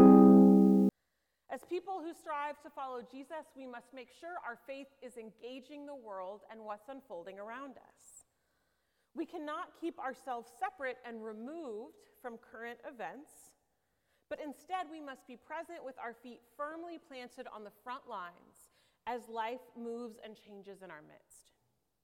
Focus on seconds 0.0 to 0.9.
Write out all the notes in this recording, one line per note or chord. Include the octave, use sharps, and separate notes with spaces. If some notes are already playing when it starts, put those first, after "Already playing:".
Already playing: G3 C4 E4 G#4